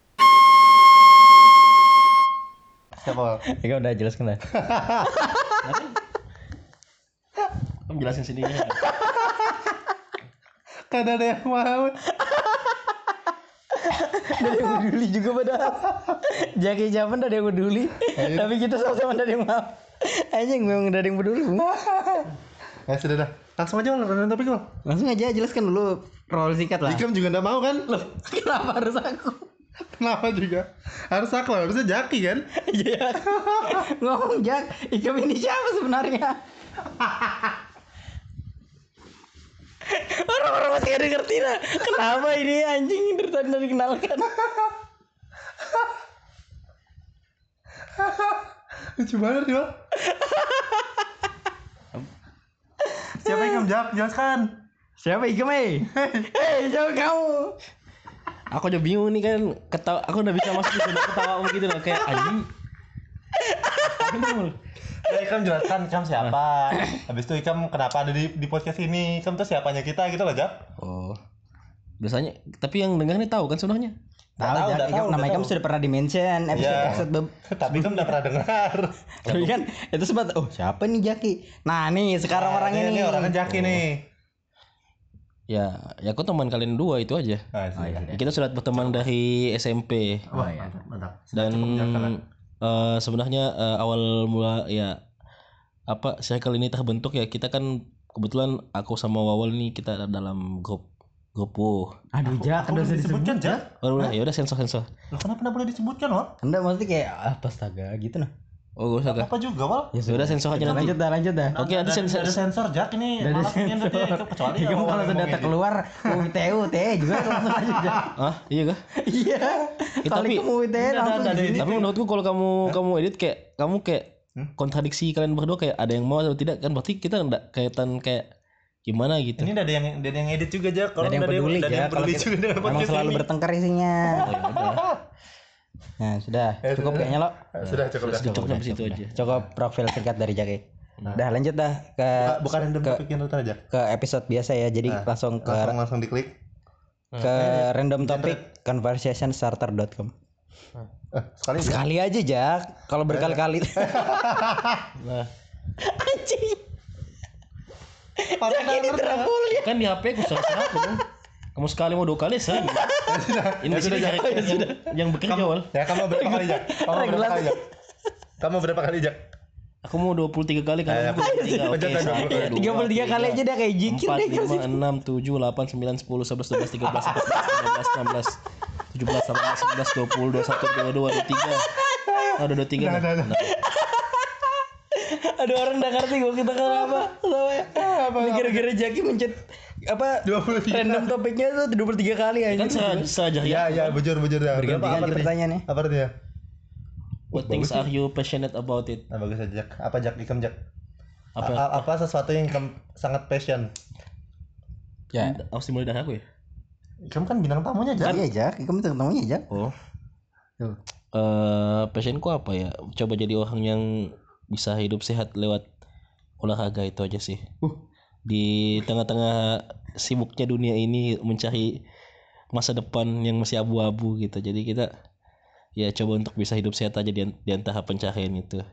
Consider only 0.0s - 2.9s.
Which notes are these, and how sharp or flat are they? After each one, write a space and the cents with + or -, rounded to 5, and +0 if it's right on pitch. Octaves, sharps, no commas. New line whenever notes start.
C6 +45